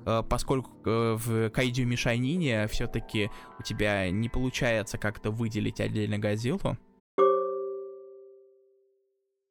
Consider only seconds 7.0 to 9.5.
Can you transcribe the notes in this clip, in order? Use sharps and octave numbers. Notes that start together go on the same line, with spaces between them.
G4 C5 C#5 D6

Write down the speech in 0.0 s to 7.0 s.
Э, поскольку э, в Кайдю Мишанине все-таки у тебя не получается как-то выделить отдельно Годзиллу,